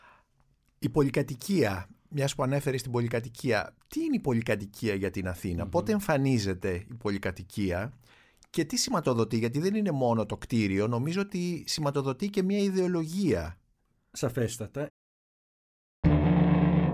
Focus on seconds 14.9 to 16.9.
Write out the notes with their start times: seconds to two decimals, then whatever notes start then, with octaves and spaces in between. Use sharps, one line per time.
16.04 D#2 D3
16.23 D#2 D3 F3